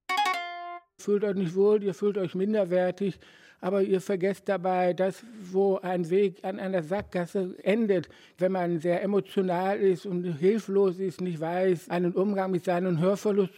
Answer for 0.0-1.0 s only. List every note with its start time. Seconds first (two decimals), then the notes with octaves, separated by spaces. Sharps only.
0.09 F#4
0.17 G#4
0.25 F#4
0.33 F4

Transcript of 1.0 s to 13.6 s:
fühlt euch nicht wohl, ihr fühlt euch minderwertig. aber ihr vergesst dabei, dass wo ein Weg an einer Sackgasse endet, wenn man sehr emotional ist und hilflos ist, nicht weiß, einen Umgang mit seinem Hörverlust